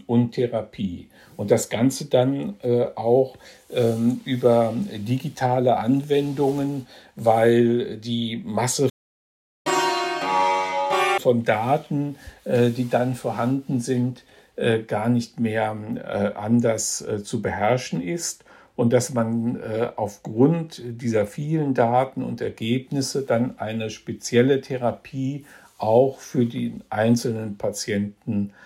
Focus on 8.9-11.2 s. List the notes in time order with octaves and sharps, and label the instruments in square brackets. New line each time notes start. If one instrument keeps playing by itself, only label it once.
[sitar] D#4 F4 F#4
F#2
G3 F#4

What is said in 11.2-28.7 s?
von Daten, äh, die dann vorhanden sind, äh, gar nicht mehr äh, anders äh, zu beherrschen ist und dass man äh, aufgrund dieser vielen Daten und Ergebnisse dann eine spezielle Therapie auch für den einzelnen Patienten